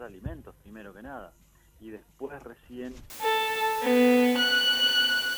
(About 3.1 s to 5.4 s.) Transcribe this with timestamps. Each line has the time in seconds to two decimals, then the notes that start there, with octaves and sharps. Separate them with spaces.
3.22 A4
3.83 B3
4.39 F#6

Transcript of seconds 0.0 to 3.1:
alimentos, primero que nada y después recién